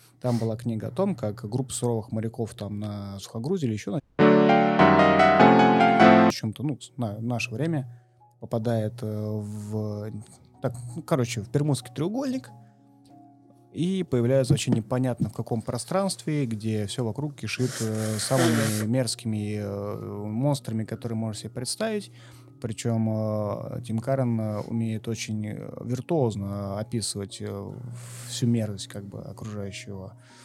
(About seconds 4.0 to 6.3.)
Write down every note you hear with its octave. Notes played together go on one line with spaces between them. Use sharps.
D3 F#3 A3 D4
F5 G5
F#2 D#3 G3 E5 F#5
D#5 F5
E5 F#5
C3 F3 A3 C#4 F#5 G#5
F#5 G#5
F5 G5
A2 F3 A3 C4 E5 F#5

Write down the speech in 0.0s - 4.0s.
Там была книга о том, как группа суровых моряков там на сухогрузе или еще на